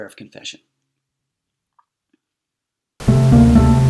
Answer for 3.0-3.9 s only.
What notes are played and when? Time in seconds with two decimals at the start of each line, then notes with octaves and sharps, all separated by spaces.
3.08 C3 A3
3.32 D2 A#3
3.55 C3 A3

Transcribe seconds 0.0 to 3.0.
of confession.